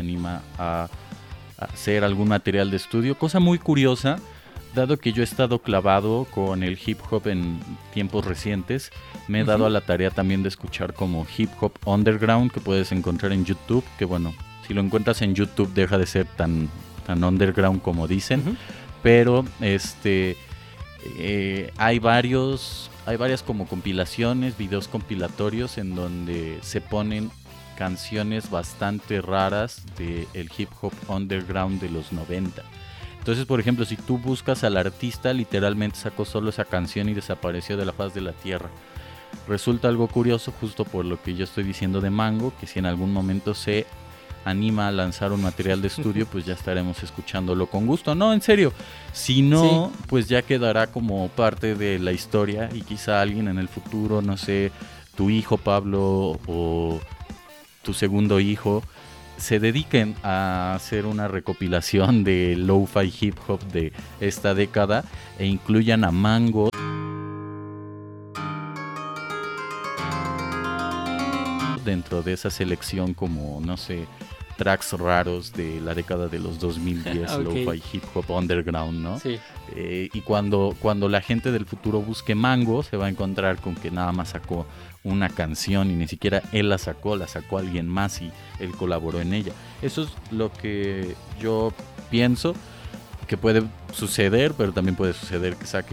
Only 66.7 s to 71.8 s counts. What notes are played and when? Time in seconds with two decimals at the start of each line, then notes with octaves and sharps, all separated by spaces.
66.73 G#2 D#3 D#5
68.35 G2 D#3 D#5
68.76 C#5
68.96 D#5
69.16 A#4
69.30 G#4
69.43 A#4
69.57 C5
69.71 D#5
69.84 C#5
69.97 F2 C3 D#3 C#5
70.11 C5
70.25 C5
70.38 A#4
70.52 G#4
70.64 F4
70.79 D#4
70.91 F4
71.06 C4
71.19 C#4
71.33 C4
71.45 C4
71.59 C3 D#3 D#4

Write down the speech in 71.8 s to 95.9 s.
dentro de esa selección como, no sé, tracks raros de la década de los 2010, lo-fi hip hop underground, ¿no? Sí. Eh, y cuando, cuando la gente del futuro busque Mango, se va a encontrar con que nada más sacó una canción y ni siquiera él la sacó, la sacó alguien más y él colaboró en ella. Eso es lo que yo pienso que puede suceder, pero también puede suceder que saque